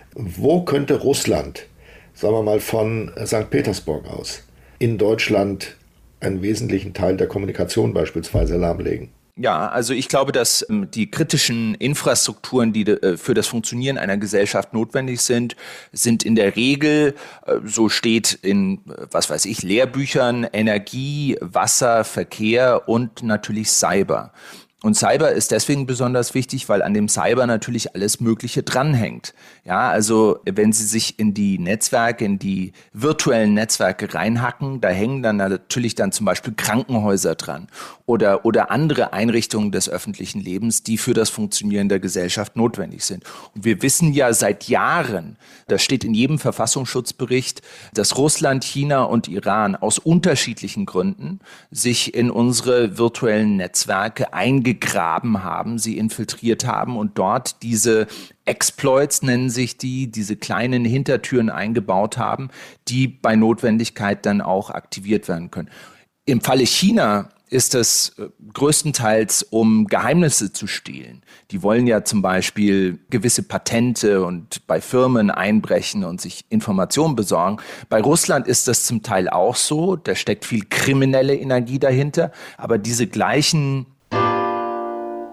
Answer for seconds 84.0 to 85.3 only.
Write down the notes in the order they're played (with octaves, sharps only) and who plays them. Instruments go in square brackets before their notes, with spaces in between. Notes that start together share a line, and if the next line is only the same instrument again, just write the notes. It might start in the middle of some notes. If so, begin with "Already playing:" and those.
[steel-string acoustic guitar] A#3 D4 F4 G4 B4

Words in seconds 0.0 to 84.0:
Wo könnte Russland, sagen wir mal von St. Petersburg aus, in Deutschland einen wesentlichen Teil der Kommunikation beispielsweise lahmlegen? Ja, also ich glaube, dass ähm, die kritischen Infrastrukturen, die äh, für das Funktionieren einer Gesellschaft notwendig sind, sind in der Regel, äh, so steht in, äh, was weiß ich, Lehrbüchern, Energie, Wasser, Verkehr und natürlich Cyber. Und Cyber ist deswegen besonders wichtig, weil an dem Cyber natürlich alles Mögliche dranhängt. Ja, also wenn Sie sich in die Netzwerke, in die virtuellen Netzwerke reinhacken, da hängen dann natürlich dann zum Beispiel Krankenhäuser dran oder, oder andere Einrichtungen des öffentlichen Lebens, die für das Funktionieren der Gesellschaft notwendig sind. Und wir wissen ja seit Jahren, das steht in jedem Verfassungsschutzbericht, dass Russland, China und Iran aus unterschiedlichen Gründen sich in unsere virtuellen Netzwerke eingegangen gegraben haben, sie infiltriert haben und dort diese Exploits nennen sich die, diese kleinen Hintertüren eingebaut haben, die bei Notwendigkeit dann auch aktiviert werden können. Im Falle China ist es äh, größtenteils, um Geheimnisse zu stehlen. Die wollen ja zum Beispiel gewisse Patente und bei Firmen einbrechen und sich Informationen besorgen. Bei Russland ist das zum Teil auch so. Da steckt viel kriminelle Energie dahinter. Aber diese gleichen